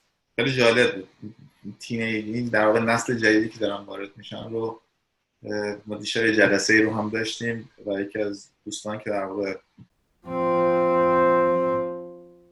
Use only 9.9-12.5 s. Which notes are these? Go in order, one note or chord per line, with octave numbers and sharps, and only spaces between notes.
F3 C4